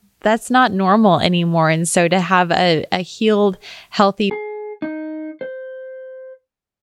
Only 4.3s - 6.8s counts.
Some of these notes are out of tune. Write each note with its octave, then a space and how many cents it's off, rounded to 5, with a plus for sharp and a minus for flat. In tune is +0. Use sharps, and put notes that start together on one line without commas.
G#4 +25
D#4 +0
C5 -10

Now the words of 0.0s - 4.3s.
that's not normal anymore. And so to have a, a healed, healthy,